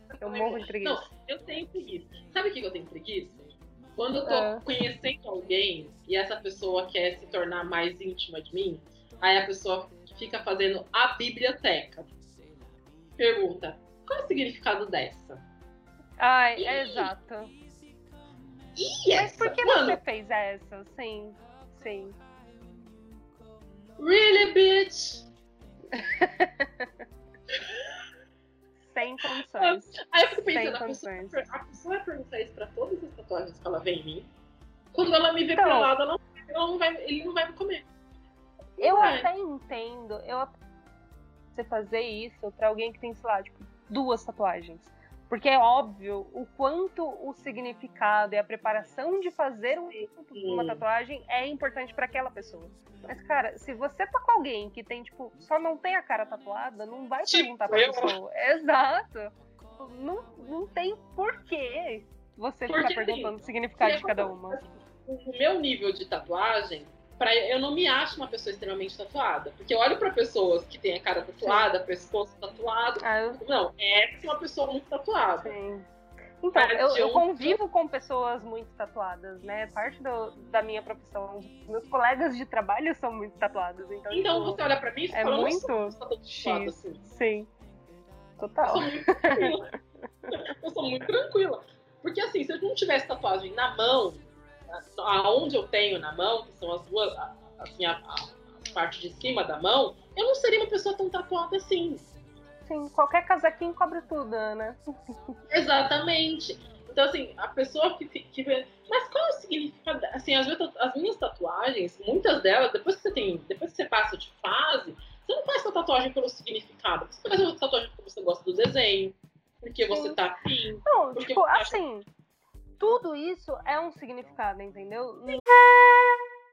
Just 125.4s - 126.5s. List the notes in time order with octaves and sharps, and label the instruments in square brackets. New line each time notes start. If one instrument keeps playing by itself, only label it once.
[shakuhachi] B4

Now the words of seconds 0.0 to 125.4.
Eu morro de preguiça. Não, eu tenho preguiça. Sabe o que eu tenho preguiça? Quando eu tô é. conhecendo alguém e essa pessoa quer se tornar mais íntima de mim, aí a pessoa fica fazendo a biblioteca. Pergunta: qual é o significado dessa? Ai, e... é exato. E Mas por que Mano, você fez essa? Sim, sim. Really, bitch? Condições. Aí eu fico pensando, a pessoa, a pessoa, vai perguntar isso pra todas as tatuagens que ela vê em mim. Quando ela me vê então, pelada, ela, ela não vai, ele não vai me comer. Eu até entendo, eu você fazer isso pra alguém que tem, sei lá, tipo, duas tatuagens. Porque é óbvio o quanto o significado e a preparação de fazer um, uma tatuagem é importante para aquela pessoa. Mas, cara, se você tá com alguém que tem, tipo, só não tem a cara tatuada, não vai tipo, perguntar pra eu... pessoa. Exato. Não, não tem porquê você Porque, ficar perguntando o significado de cada uma. O meu nível de tatuagem pra, eu não me acho uma pessoa extremamente tatuada. Porque eu olho para pessoas que têm a cara tatuada, Sim. pescoço tatuado. Ah, eu... Não, é uma pessoa muito tatuada. Sim. Então, eu, eu, convivo com pessoas muito tatuadas, né? Parte do, da minha profissão, meus colegas de trabalho são muito tatuados. Então, então tipo, você olha pra mim e é fala, muito tatuada, assim. Sim. Total. Eu sou muito tranquila. eu sou muito tranquila. Porque assim, se eu não tivesse tatuagem na mão, aonde eu tenho na mão, que são as duas, assim, a, a, parte de cima da mão, eu não seria uma pessoa tão tatuada assim. Sim, qualquer casaquinho cobre tudo, né? Exatamente. Então, assim, a pessoa que, que vê. Mas qual é o significado? Assim, as, as minhas tatuagens, muitas delas, depois que você tem. Depois que você passa de fase, você não faz sua tatuagem pelo significado. Você faz a tatuagem porque você gosta do desenho, porque Sim. você tá afim. Não, tipo, assim. Acha tudo isso é um significado, entendeu?